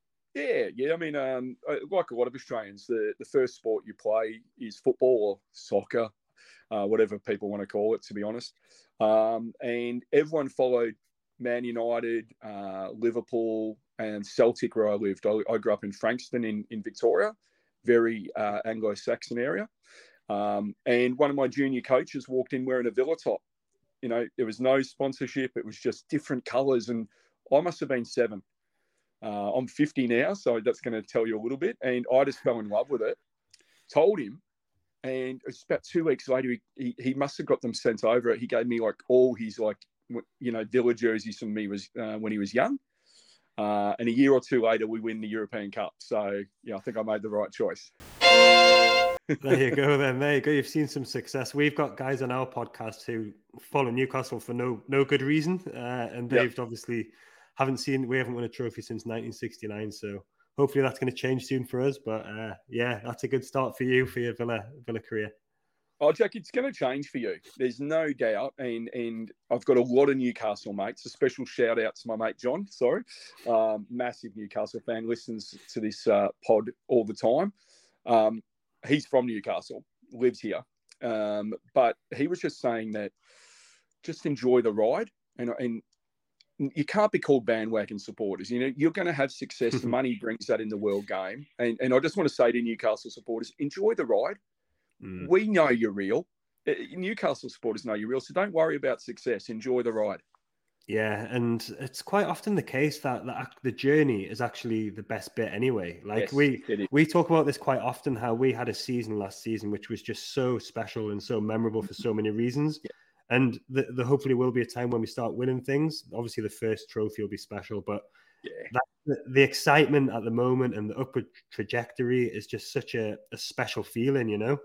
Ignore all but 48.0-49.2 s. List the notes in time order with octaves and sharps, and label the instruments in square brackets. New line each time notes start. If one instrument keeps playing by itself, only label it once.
[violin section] A#3 F4 C5 F5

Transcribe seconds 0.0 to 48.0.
Yeah, yeah. I mean, um, like a lot of Australians, the, the first sport you play is football or soccer, uh, whatever people want to call it, to be honest. Um, and everyone followed Man United, uh, Liverpool, and Celtic where I lived. I, I, grew up in Frankston in, in Victoria, very uh, Anglo Saxon area. Um, and one of my junior coaches walked in wearing a Villa top. You know, there was no sponsorship, it was just different colours. And I must have been seven uh, I'm 50 now, so that's going to tell you a little bit. And I just fell in love with it. Told him, and it's about two weeks later, he, he, he must have got them sent over. He gave me like all his like you know Villa jerseys from me was uh, when he was young. Uh, and a year or two later, we win the European Cup. So yeah, I think I made the right choice.